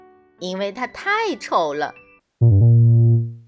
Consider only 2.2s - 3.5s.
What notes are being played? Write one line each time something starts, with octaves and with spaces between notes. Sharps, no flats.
A#2
G2
A#2